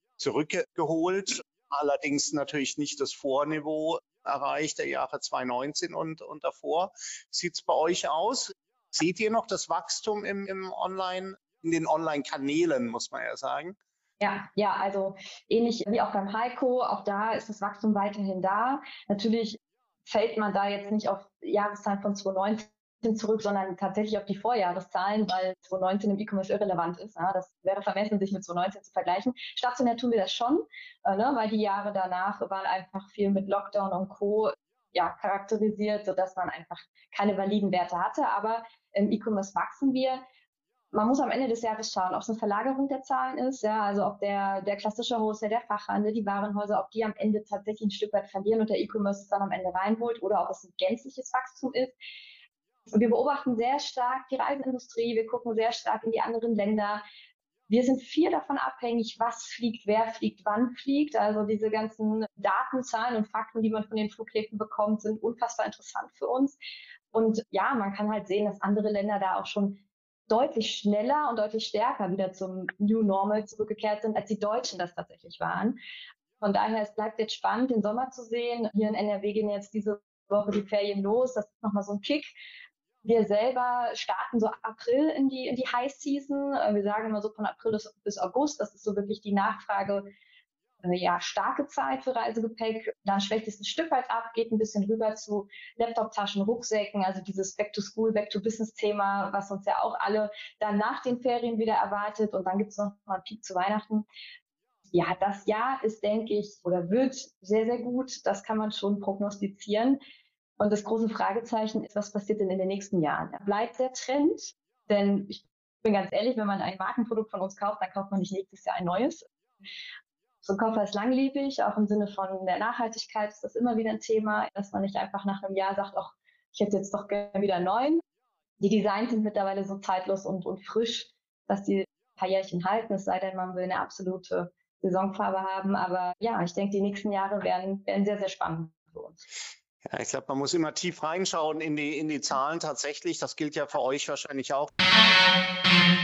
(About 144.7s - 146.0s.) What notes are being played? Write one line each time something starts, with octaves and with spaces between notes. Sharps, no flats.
F#3
A3
F#3
F#3
F3